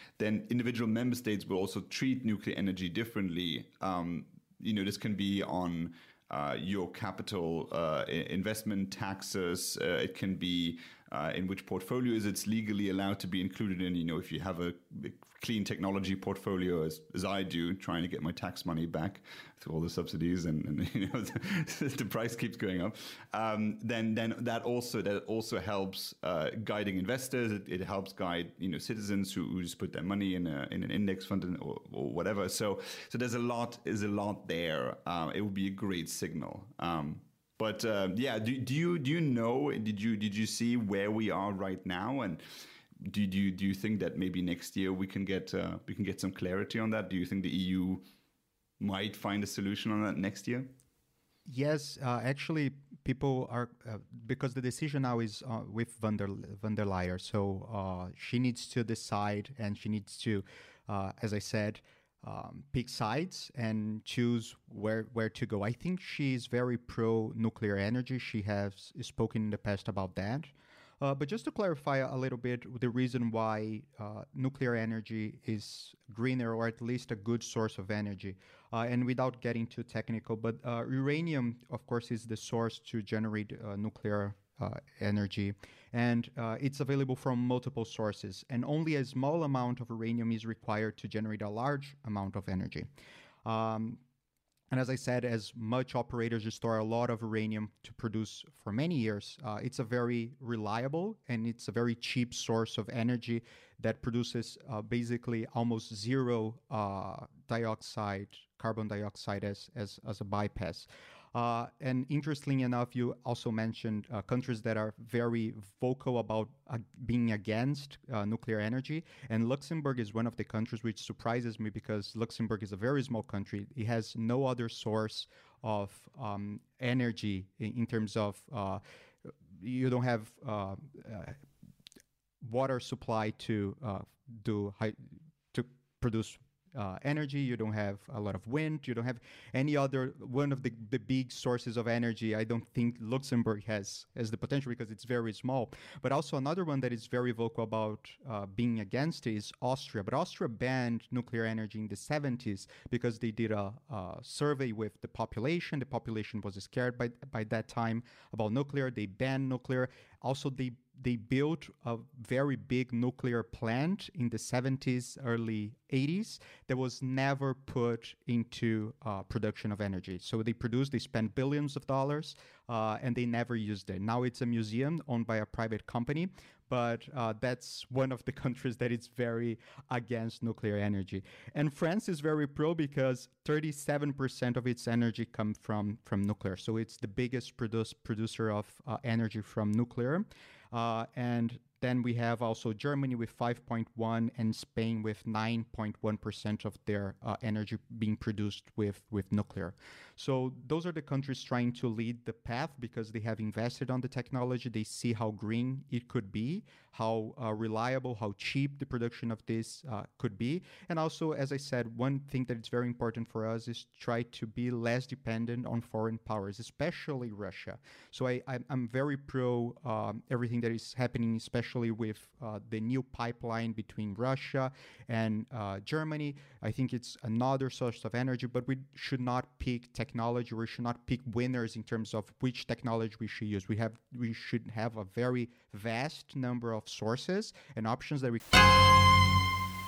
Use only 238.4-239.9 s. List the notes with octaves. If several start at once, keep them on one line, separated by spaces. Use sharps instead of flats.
G1 F#2 G#4 C5 F#5 C6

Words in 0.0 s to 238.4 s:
then individual member states will also treat nuclear energy differently. Um, you know, this can be on uh, your capital uh, investment taxes. Uh, it can be uh, in which portfolios it's legally allowed to be included in. You know, if you have a clean technology portfolio, as, as I do, trying to get my tax money back through all the subsidies, and, and you know the, price keeps going up. Um, then then that also that also helps uh, guiding investors. It, it, helps guide you know citizens who, who, just put their money in a, in an index fund or, or whatever. So so there's a lot is a lot there. Uh, it would be a great signal. Um, but uh, yeah, do, do you do you know? Did you did you see where we are right now? And do, you do you think that maybe next year we can get uh, we can get some clarity on that? Do you think the EU might find a solution on that next year? Yes, uh, actually, people are uh, because the decision now is uh, with von der, von der Leyen. So uh, she needs to decide, and she needs to, uh, as I said, um, pick sides and choose where where to go. I think she's very pro nuclear energy. She has spoken in the past about that. Uh, but just to clarify a little bit, the reason why uh, nuclear energy is greener or at least a good source of energy, uh, and without getting too technical, but uh, uranium, of course, is the source to generate uh, nuclear uh, energy, and uh, it's available from multiple sources. And only a small amount of uranium is required to generate a large amount of energy. Um, And as I said, as much operators store a lot of uranium to produce for many years, uh, it's a very reliable and it's a very cheap source of energy that produces uh, basically almost zero uh, dioxide, carbon dioxide as, as, as a bypass. Uh, and interestingly enough, you also mentioned uh, countries that are very vocal about uh, being against uh, nuclear energy. And Luxembourg is one of the countries which surprises me because Luxembourg is a very small country. It has no other source of um, energy in, terms of uh, you don't have uh, water supply to do to produce uh, energy, you don't have a lot of wind, you don't have any other one of the, the big sources of energy. I don't think Luxembourg has has the potential because it's very small. But also another one that is very vocal about uh, being against is Austria. But Austria banned nuclear energy in the 70s because they did a, a survey with the population. The population was scared by by that time about nuclear. They banned nuclear. Also, they they built a very big nuclear plant in the 70s, early 80s that was never put into uh, production of energy. So they produced, they spent billions of dollars, uh, and they never used it. Now it's a museum owned by a private company, but uh, that's one of the countries that is very against nuclear energy. And France is very pro because 37% of its energy comes from, from nuclear. So it's the biggest produce, producer of uh, energy from nuclear. Uh, and then we have also Germany with 5.1 and Spain with 9.1% of their uh, energy being produced with, with nuclear. So those are the countries trying to lead the path because they have invested on the technology. They see how green it could be, how uh, reliable, how cheap the production of this uh, could be. And also, as I said, one thing that is very important for us is try to be less dependent on foreign powers, especially Russia. So I, I'm very pro um, everything that is happening, especially especially with uh, the new pipeline between Russia and uh, Germany. I think it's another source of energy, but we should not pick technology. We should not pick winners in terms of which technology we should use. We have we should have a very vast number of sources and options that we